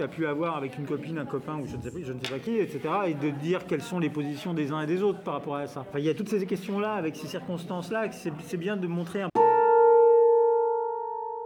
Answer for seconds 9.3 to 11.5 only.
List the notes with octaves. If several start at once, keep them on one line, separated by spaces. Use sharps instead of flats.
A4 A#4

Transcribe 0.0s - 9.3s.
as pu avoir avec une copine, un copain ou je ne sais pas, qui, etc. Et de dire quelles sont les positions des uns et des autres par rapport à ça. Enfin, il y a toutes ces questions-là, avec ces circonstances-là, c'est bien de montrer un